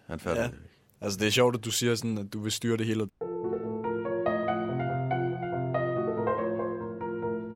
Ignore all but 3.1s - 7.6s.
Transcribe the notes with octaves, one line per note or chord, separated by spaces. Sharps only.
F3 A4
A2 F#4
A4
A2
F3 A#4
F3 C#5
A2 D#5
F3 F#5
C3
F5
C3
F3 F#5
F3
F5
C3
F3 D#5
A2 F#4
A4
A2 A#4
C5
F3 C#5
F3 C5
A2 A#4
F3 A#4
A2 A#4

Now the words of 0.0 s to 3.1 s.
Han fatter Ja. det ikke. Altså, det er sjovt, at du siger sådan, at du vil styre det hele, og